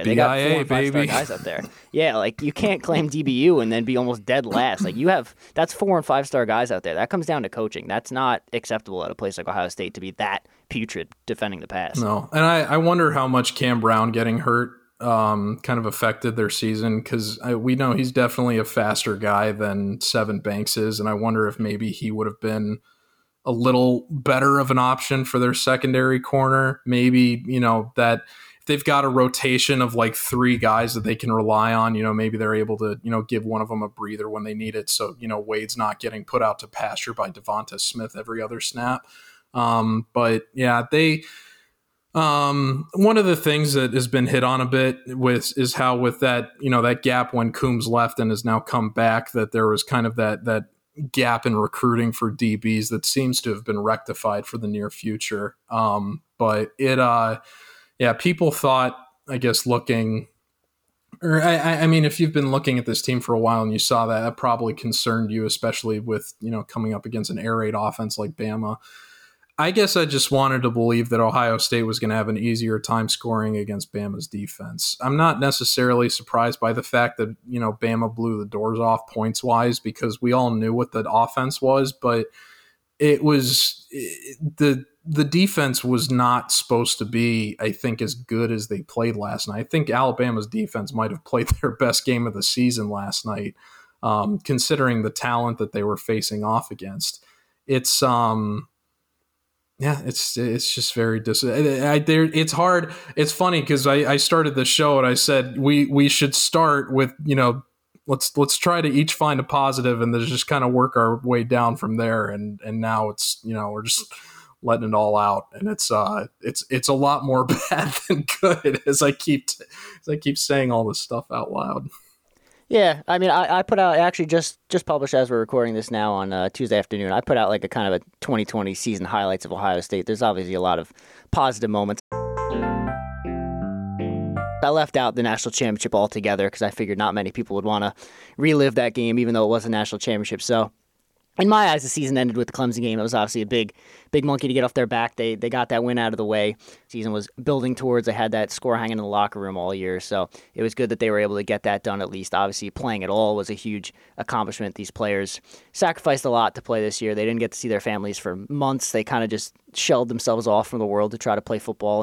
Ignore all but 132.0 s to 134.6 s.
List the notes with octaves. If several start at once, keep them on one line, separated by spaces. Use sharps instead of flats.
A#1 A4 C5
A4 C5
A#2 G3 C4
F5 A5
C2 E5 G5
C3 F3
G2
D3 F3 A3
G1 D5 F5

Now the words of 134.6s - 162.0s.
I left out the national championship altogether because I figured not many people would want to relive that game, even though it was a national championship. So in my eyes, the season ended with the Clemson game. It was obviously a big, big monkey to get off their back. They they got that win out of the way. Season was building towards. They had that score hanging in the locker room all year, so it was good that they were able to get that done. At least, obviously, playing at all was a huge accomplishment. These players sacrificed a lot to play this year. They didn't get to see their families for months. They kind of just shelled themselves off from the world to try to play football